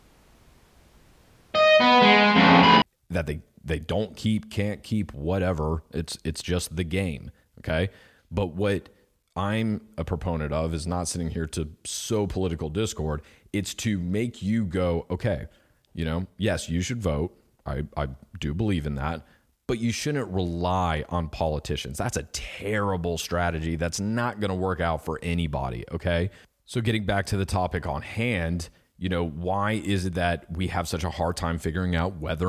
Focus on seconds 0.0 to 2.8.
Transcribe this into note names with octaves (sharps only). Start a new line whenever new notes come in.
D#5
B3
G#3
F2 C#3
D2 B5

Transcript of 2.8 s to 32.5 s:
that they they don't keep, can't keep, whatever. It's it's just the game. Okay. But what I'm a proponent of is not sitting here to sow political discord. It's to make you go, okay, you know, yes, you should vote. I, I do believe in that. But you shouldn't rely on politicians. That's a terrible strategy. That's not going to work out for anybody. Okay. So, getting back to the topic on hand, you know, why is it that we have such a hard time figuring out whether